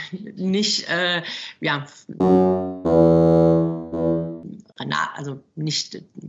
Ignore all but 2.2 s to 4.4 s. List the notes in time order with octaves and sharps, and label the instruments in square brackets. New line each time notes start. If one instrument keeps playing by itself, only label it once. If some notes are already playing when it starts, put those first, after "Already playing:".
Already playing: [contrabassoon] F#2
E2
E2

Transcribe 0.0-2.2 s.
nicht, äh, ja,